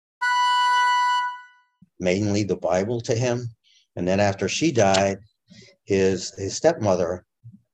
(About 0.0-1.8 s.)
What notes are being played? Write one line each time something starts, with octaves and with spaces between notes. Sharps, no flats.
B5 F#6